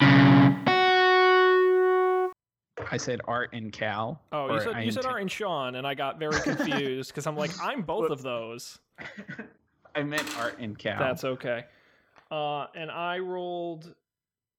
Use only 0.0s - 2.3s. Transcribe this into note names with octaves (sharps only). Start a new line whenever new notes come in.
B1 C#3
F#4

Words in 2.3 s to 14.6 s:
I said Art and Cal. Oh, you said you said Art and Sean, and I got very confused because I'm like I'm both of those. I meant Art and Cal. That's okay. Uh, and I rolled